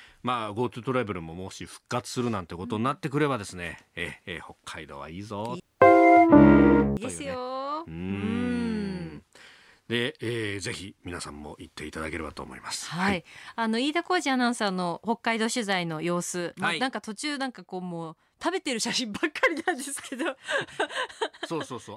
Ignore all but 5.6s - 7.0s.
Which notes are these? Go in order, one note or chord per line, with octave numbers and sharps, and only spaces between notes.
E4 G4 C5 F5
C#2 D4 A#4